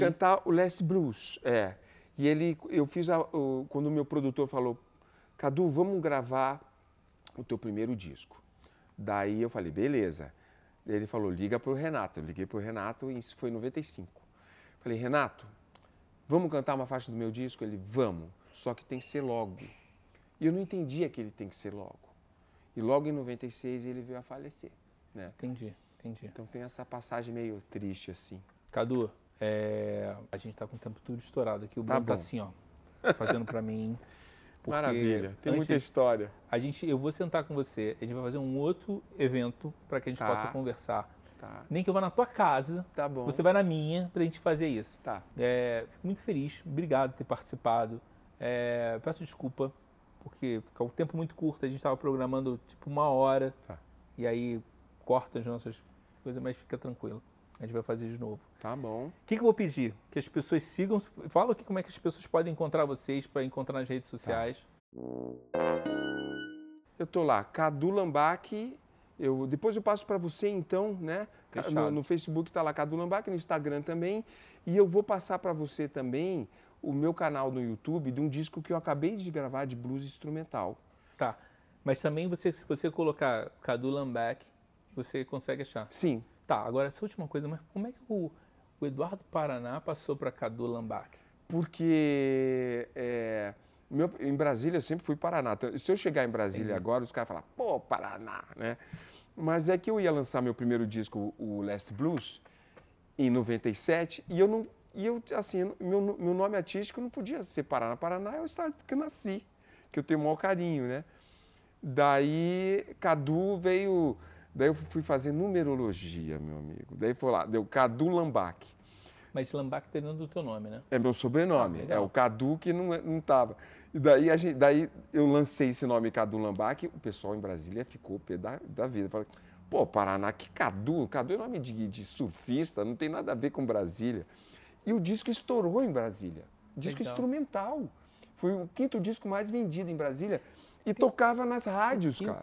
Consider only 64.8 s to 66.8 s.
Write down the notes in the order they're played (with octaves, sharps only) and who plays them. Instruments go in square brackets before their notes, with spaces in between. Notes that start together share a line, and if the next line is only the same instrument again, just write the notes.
[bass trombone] B1
[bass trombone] E2 [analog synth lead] C5
[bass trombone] C#2 [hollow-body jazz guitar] D#4 [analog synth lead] F#6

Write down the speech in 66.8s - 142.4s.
Eu tô lá, Cadu Lambac. Eu, depois eu passo para você então, né? No, no Facebook tá lá Cadu Lambac, no Instagram também. E eu vou passar para você também o meu canal no YouTube de um disco que eu acabei de gravar de blues instrumental. Tá. Mas também você, se você colocar Cadu Lambeck, você consegue achar. Sim. Tá, agora essa última coisa, mas como é que o, o Eduardo Paraná passou para Cadu Lambac? Porque é, meu- em Brasília eu sempre fui Paraná. Então, Se eu chegar em Brasília agora, os caras falam, pô, Paraná, né? Mas é que eu ia lançar meu primeiro disco, o Last Blues, em 97, e eu não. E eu, assim, meu, meu nome artístico não podia ser Paraná. Paraná é o estado que eu nasci, que eu tenho o maior carinho, né? Daí Cadu veio. Daí eu fui fazer numerologia, meu amigo. Daí foi lá, deu Cadu Lambac. Mas Lambac tem dentro do teu nome, né? É meu sobrenome, Ah, é o Cadu que não, é- não tava. E daí, a gente, daí eu lancei esse nome Cadu Lambac, o pessoal em Brasília ficou pé da, da vida. Falei, pô, Paraná, que Cadu? Cadu é nome de, de surfista, não tem nada a ver com Brasília. E o disco estourou em Brasília. Disco Legal. instrumental. Foi o quinto disco mais vendido em Brasília. E tocava nas rádios, Tem o cara.